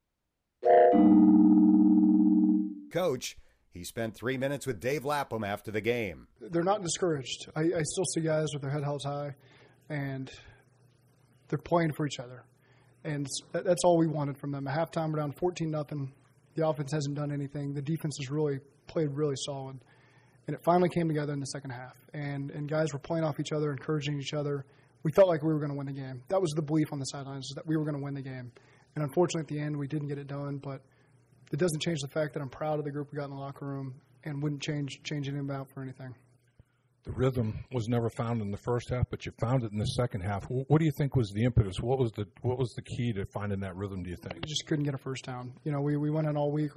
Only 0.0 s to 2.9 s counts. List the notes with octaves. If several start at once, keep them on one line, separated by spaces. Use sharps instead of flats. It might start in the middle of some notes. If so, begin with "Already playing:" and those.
F#4 A#4 B4 D#5 F5 F#5
G3 A3 A#3 D4 D#4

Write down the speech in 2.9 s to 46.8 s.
coach. He spent three minutes with Dave Lapham after the game. They're not discouraged. I, I still see guys with their head held high and they're playing for each other. And that's all we wanted from them. At halftime, we're down 14 nothing. The offense hasn't done anything. The defense has really played really solid. And it finally came together in the second half. And, and guys were playing off each other, encouraging each other. We felt like we were going to win the game. That was the belief on the sidelines, that we were going to win the game. And unfortunately, at the end, we didn't get it done. But it doesn't change the fact that I'm proud of the group we got in the locker room and wouldn't change change anything about for anything the rhythm was never found in the first half, but you found it in the second half. What do you think was the impetus? What was the what was the key to finding that rhythm? Do you think? We just couldn't get a first down. You know, we, we went in all week.